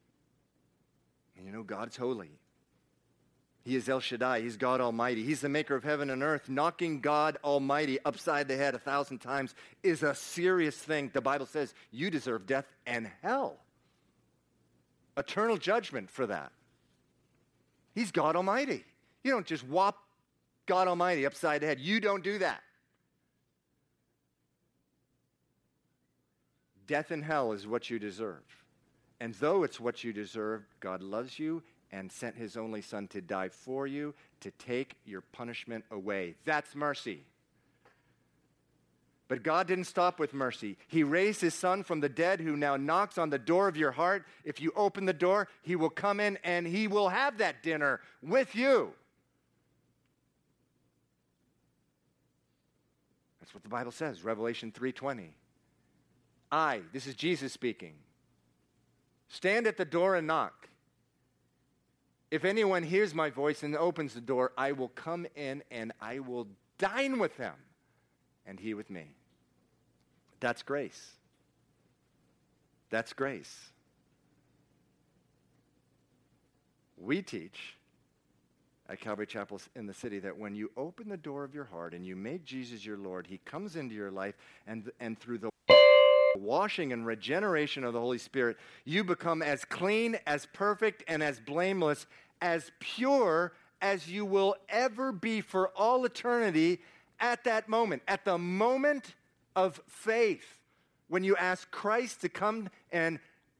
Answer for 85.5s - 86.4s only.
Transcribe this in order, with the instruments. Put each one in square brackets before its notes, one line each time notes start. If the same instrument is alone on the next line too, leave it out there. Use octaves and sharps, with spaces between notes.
[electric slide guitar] C5 D5